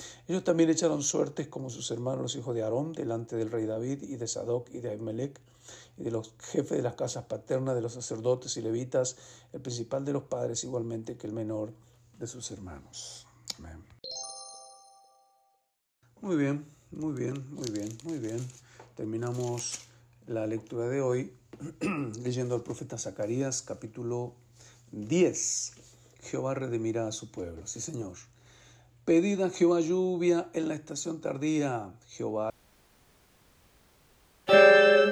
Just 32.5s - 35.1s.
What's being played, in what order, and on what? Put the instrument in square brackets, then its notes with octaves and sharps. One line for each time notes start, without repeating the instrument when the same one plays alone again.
[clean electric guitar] G#3 G4 [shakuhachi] C#5 [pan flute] D5 [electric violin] E6 G6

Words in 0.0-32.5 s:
Ellos también echaron suertes como sus hermanos los hijos de Aarón, delante del rey David y de Sadoc y de Ahimelech, y de los jefes de las casas paternas de los sacerdotes y levitas, el principal de los padres igualmente que el menor de sus hermanos. Amén. Muy bien, muy bien, muy bien, muy bien. Terminamos la lectura de hoy leyendo al profeta Zacarías capítulo 10. Jehová redimirá a su pueblo. Sí, Señor. Pedid a Jehová lluvia en la estación tardía. Jehová